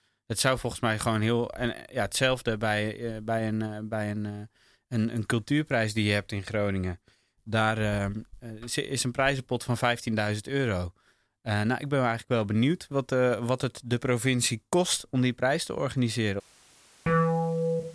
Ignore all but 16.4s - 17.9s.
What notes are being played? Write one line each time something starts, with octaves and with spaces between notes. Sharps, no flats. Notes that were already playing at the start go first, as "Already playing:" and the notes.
E3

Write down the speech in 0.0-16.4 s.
Het zou volgens mij gewoon heel, en ja, hetzelfde bij, uh, bij, een, uh, bij een, een, een cultuurprijs die je hebt in Groningen. Daar is een prijzenpot van 15.000 euro. Nou, ik ben eigenlijk wel benieuwd wat, wat het de provincie kost om die prijs te organiseren.